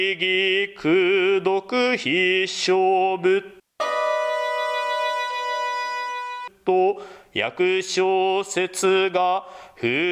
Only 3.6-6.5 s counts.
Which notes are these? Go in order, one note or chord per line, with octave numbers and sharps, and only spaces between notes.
B4 D5 D#5